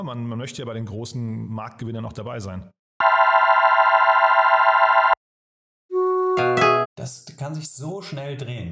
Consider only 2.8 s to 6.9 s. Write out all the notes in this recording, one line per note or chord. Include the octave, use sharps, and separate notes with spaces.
E5 G5 A5 B5 C6 F6
F#4
B2 F5
G#4 E5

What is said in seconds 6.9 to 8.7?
Das kann sich so schnell drehen.